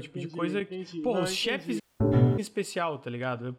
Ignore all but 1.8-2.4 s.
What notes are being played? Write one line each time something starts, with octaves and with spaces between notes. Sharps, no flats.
A2 D3 A3 D4 G4 C#5
B2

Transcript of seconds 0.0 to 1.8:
Tipo, de Entendi, coisa. entendi. Porra, Não, os chefes entendi.